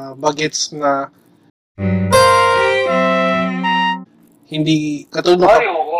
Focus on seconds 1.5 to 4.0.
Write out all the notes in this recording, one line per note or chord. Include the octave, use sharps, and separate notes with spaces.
G2 F#3
A#4 C5 F5
G4 G5
F#3 C4 E5
A#5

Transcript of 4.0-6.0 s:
Hindi, katulad ng kap- oo.